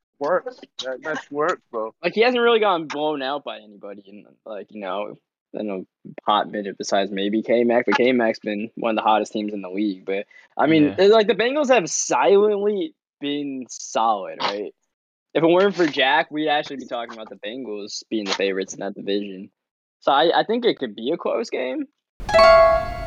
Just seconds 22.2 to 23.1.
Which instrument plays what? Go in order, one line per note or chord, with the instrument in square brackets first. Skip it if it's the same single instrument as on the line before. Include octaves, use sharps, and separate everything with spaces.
[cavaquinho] G#5
E5
C#6
F5